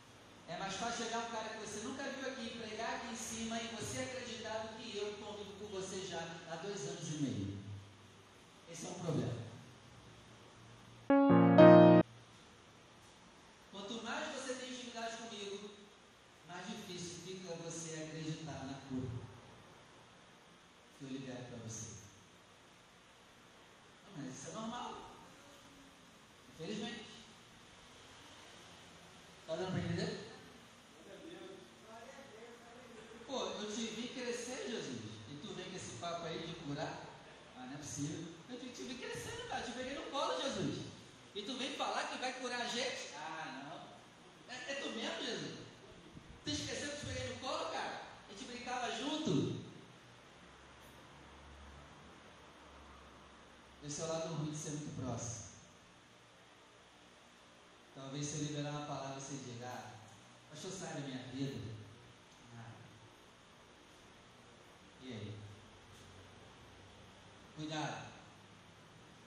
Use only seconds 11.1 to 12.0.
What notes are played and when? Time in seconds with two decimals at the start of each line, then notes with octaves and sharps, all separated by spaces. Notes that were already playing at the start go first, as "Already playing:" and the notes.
Already playing: C#4 C#5
11.29 A#2 F3
11.58 A#2 F3 D#4 D#5